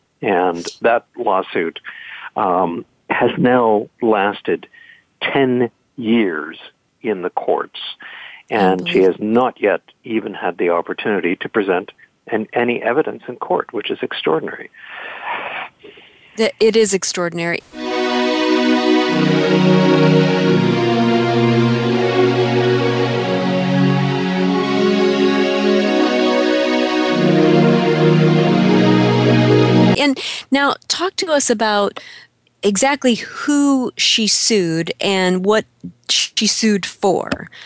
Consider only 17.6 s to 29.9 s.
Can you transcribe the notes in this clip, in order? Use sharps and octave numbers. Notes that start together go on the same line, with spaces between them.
B3 D#4 F#4 B4
D#3 F#3 C#4 F#4 A#4
B2 A#3 F4
B2 A#3 C#4 F#4
C#3 F#3 C#4
G#3 C#4 F#4 C#5
B3 D#4 F#4 C#5
D#3 F#3 A#3 F4
B2 F#3 A#3 D#4 G#4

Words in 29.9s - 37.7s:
And now, talk to us about exactly who she sued and what she sued for.